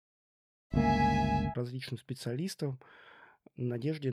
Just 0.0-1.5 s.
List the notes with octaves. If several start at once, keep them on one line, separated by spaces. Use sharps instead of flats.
G1 C#2 A#3 E5 G#5